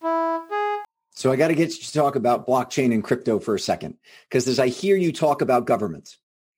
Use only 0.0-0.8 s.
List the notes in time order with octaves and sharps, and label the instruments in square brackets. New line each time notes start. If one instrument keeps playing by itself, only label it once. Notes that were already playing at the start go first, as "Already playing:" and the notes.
[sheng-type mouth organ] E4
G#4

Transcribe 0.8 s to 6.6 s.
So I got to get you to talk about blockchain and crypto for a second, because as I hear you talk about governments,